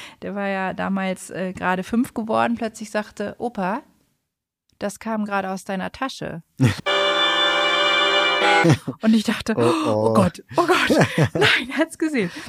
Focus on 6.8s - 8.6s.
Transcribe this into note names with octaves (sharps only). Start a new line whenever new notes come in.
E2 F3 G4 D5
E3 G3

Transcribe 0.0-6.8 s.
der war ja damals äh, gerade fünf geworden, plötzlich sagte, Opa, das kam gerade aus deiner Tasche.